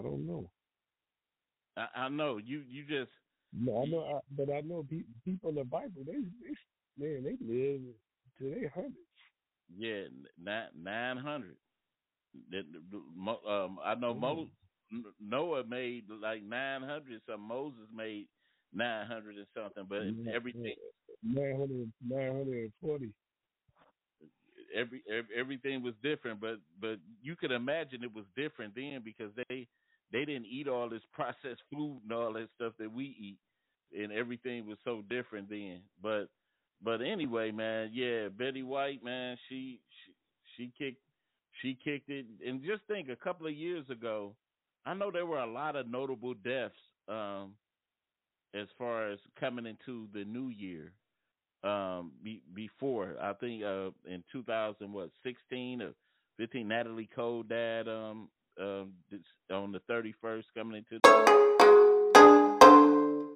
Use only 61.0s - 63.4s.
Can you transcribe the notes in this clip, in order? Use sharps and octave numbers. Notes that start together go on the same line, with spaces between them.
A3 C#5
G#4
G#3 F#4
G#3 D4 G#4
D3 C5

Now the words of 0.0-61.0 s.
don't know. I, I know you. You just. No, I know, I, but I know pe- people in the Bible. They, they, man, they live to their hundreds. Yeah, nine nine hundred. Um, I know Mo, Noah made like nine hundred. Some Moses made nine hundred and something, but everything nine hundred nine hundred and forty. Every, every everything was different, but but you could imagine it was different then because they they didn't eat all this processed food and all that stuff that we eat, and everything was so different then. But but anyway, man, yeah, Betty White, man, she she she kicked she kicked it, and just think, a couple of years ago, I know there were a lot of notable deaths um, as far as coming into the new year. Um, be, before I think uh, in 2000 what 16 or 15, Natalie Cole died um, um, on the 31st coming into